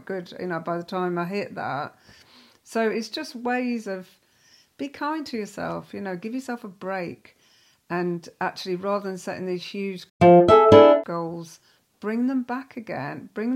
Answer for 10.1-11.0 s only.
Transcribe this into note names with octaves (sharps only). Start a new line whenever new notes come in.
F3
G#4 A4 E5
D4 E4 G#4 A4